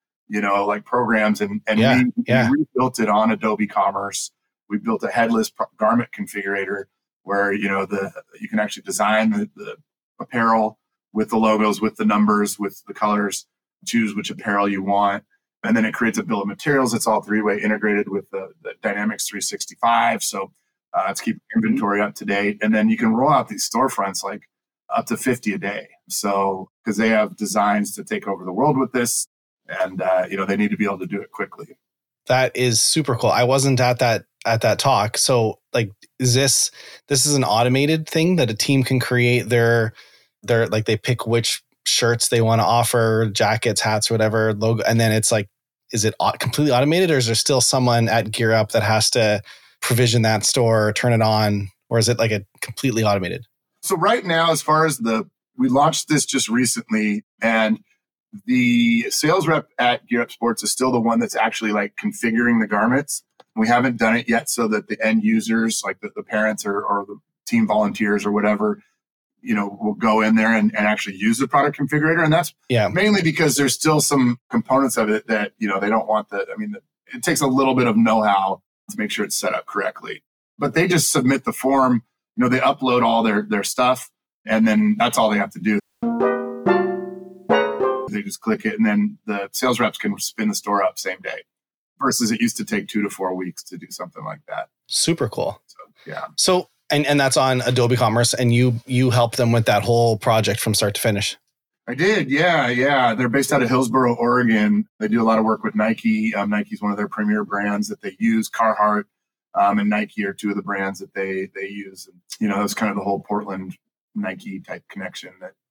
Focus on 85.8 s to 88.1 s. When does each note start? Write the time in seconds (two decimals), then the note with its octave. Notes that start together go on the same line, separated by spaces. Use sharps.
86.03 A#3
86.20 G4 B4 D#5
86.66 G3 F4 F#4 D5 F5 A5
87.49 A3 G#4 B4 C#5 F#5 A#5
87.80 G4 C5